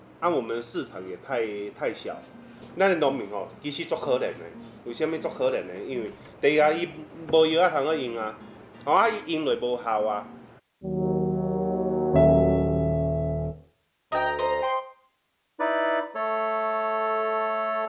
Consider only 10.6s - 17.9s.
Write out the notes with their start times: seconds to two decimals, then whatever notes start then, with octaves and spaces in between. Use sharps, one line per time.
10.84 D#2 F#3
12.14 D#1 C#4 E5
14.12 D2 D#5 G5 A#5
14.39 C5 D#5
14.63 G5 C6
15.60 D#4 E4 B4 D5
16.15 A3 A4 C#5